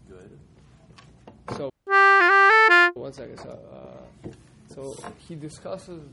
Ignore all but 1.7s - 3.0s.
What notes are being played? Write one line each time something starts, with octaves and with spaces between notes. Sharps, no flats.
G4
F4
G4
A4
F4